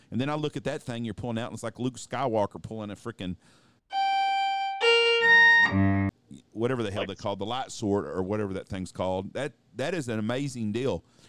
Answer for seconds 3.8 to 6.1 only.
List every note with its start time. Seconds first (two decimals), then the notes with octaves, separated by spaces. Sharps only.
3.92 G5
4.82 A#4
5.22 A#5
5.70 G2